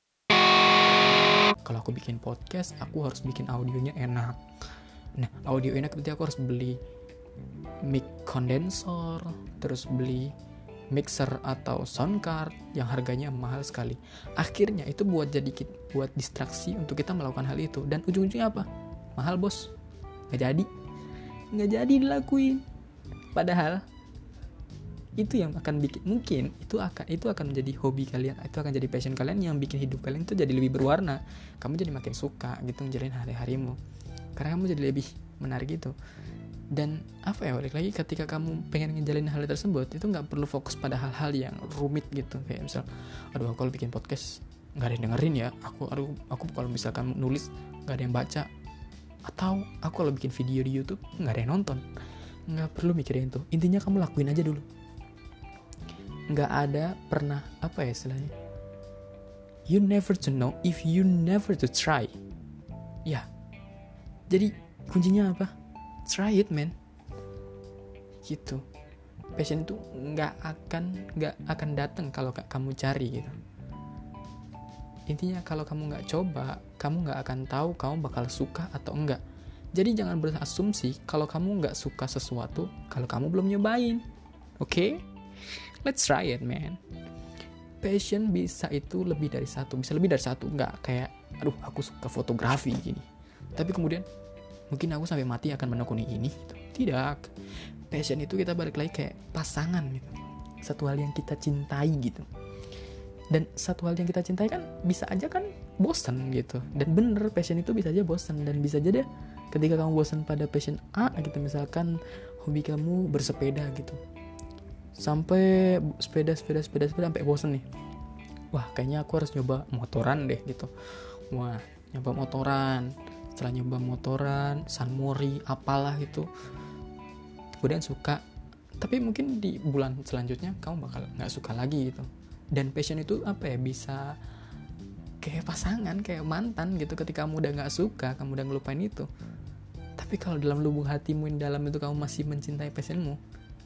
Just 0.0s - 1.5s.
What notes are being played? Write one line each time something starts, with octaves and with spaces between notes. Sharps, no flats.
G#3 F#4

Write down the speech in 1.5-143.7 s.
kalau aku bikin podcast aku harus bikin audionya enak. Nah audio enak berarti aku harus beli mic condenser terus beli mixer atau sound card yang harganya mahal sekali. Akhirnya itu buat jadi buat distraksi untuk kita melakukan hal itu dan ujung-ujungnya apa? Mahal bos, nggak jadi, nggak jadi dilakuin. Padahal itu yang akan bikin mungkin itu akan itu akan menjadi hobi kalian itu akan jadi passion kalian yang bikin hidup kalian itu jadi lebih berwarna kamu jadi makin suka gitu ngejalanin hari-harimu karena kamu jadi lebih menarik gitu dan apa ya balik lagi ketika kamu pengen ngejalin hal tersebut itu nggak perlu fokus pada hal-hal yang rumit gitu. Kayak misal aduh aku kalau bikin podcast nggak ada yang dengerin ya. Aku aduh aku kalau misalkan nulis nggak ada yang baca. Atau aku kalau bikin video di YouTube nggak ada yang nonton. Nggak perlu mikirin itu. Intinya kamu lakuin aja dulu. Nggak ada pernah apa ya istilahnya? You never to know if you never to try. Ya. Jadi kuncinya apa try it man. Gitu. Passion itu nggak akan nggak akan datang kalau kamu cari gitu. Intinya kalau kamu nggak coba kamu nggak akan tahu kamu bakal suka atau enggak jadi jangan berasumsi kalau kamu nggak suka sesuatu kalau kamu belum nyobain. Oke? Okay? let's try it man. Passion bisa itu lebih dari satu bisa lebih dari satu. Nggak kayak aduh aku suka fotografi gini. Tapi kemudian mungkin aku sampai mati akan menekuni ini gitu. tidak. Passion itu kita balik lagi kayak pasangan gitu. Satu hal yang kita cintai gitu. Dan satu hal yang kita cintai kan bisa aja kan bosan gitu. Dan bener passion itu bisa aja bosan dan bisa aja deh ketika kamu bosan pada passion A gitu misalkan hobi kamu bersepeda gitu. Sampai sepeda sepeda sepeda sepeda sampai bosen nih. Wah kayaknya aku harus nyoba motoran deh gitu. Wah nyoba motoran setelah nyoba motoran Sanmori apalah gitu kemudian suka. Tapi mungkin di bulan selanjutnya kamu bakal nggak suka lagi gitu. Dan passion itu apa ya? Bisa kayak pasangan kayak mantan gitu. Ketika kamu udah nggak suka kamu udah ngelupain itu. Tapi kalau dalam lubuk hatimu yang dalam itu kamu masih mencintai passionmu